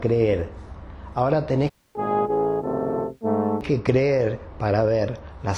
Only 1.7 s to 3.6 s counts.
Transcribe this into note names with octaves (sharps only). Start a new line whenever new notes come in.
G#1 A#2 G#3 G#4
A1 G#4
G#1 C#2 C3 F3 A3 A4
G#2 A3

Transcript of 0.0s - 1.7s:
creer. Ahora tenés